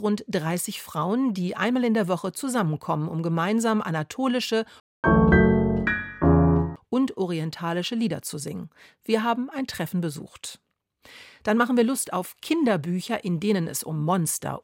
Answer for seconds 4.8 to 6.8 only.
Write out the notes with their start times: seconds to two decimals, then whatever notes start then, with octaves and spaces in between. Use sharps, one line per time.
5.04 D1 A1 A3 C#6 G6
5.32 F#1 A3 F#4 G6 B6
5.87 F#6 G#6 A#6 D7
6.22 E2 C#3 F4